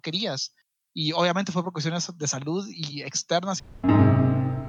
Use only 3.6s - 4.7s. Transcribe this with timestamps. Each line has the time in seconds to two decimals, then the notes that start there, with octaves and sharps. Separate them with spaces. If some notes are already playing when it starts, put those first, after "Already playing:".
3.83 F#2
3.89 G#2
3.94 F#2
3.99 C3